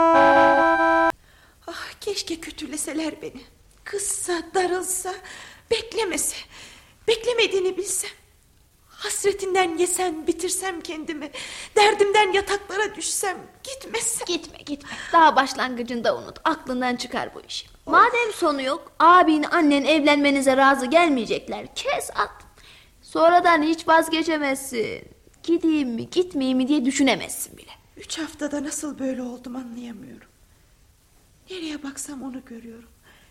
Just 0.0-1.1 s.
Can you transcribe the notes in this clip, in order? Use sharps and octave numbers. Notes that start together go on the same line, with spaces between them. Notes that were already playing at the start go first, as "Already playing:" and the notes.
Already playing: E4
C#4 G5
E4
E4
E4